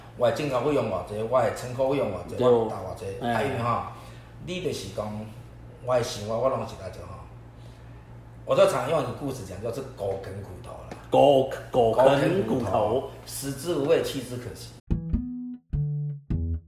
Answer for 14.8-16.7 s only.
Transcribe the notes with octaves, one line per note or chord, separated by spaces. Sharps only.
E3
B3
D3
E2